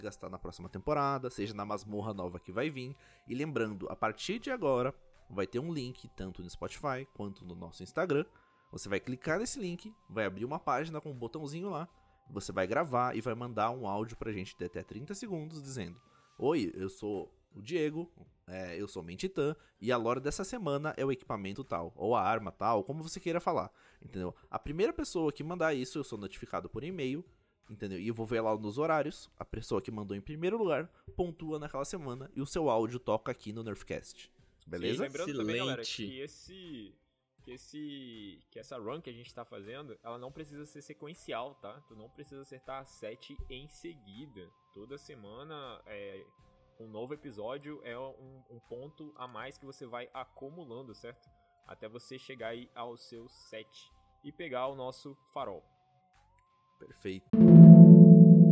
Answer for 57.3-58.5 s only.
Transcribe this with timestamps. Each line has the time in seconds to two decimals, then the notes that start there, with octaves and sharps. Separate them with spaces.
57.33 A3
57.41 F3
57.48 E3
57.55 A3
57.63 F#3